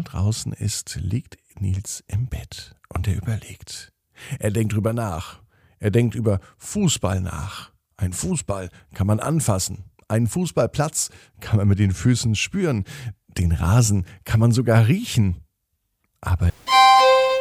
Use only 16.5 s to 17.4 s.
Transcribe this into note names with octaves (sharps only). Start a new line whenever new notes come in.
G5 C6
C5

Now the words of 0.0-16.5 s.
draußen ist, Nils im Bett und er überlegt. Er denkt drüber nach. Er denkt über Fußball nach. Ein Fußball kann man anfassen. Einen Fußballplatz kann man mit den Füßen spüren. Den Rasen kann man sogar riechen. Aber